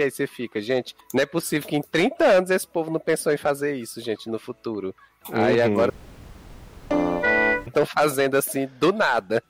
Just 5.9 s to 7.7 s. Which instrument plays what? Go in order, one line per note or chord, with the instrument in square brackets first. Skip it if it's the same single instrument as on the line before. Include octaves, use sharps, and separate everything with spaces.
[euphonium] F2 [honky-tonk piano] D4
[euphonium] A2 [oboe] B4